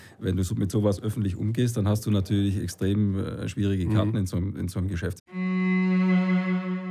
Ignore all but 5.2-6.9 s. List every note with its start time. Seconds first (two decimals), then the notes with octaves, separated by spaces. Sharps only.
5.31 F#3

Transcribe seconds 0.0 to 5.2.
Wenn du so mit sowas öffentlich umgehst, dann hast du natürlich extrem äh, schwierige Karten in, so einem, in so einem Geschäft.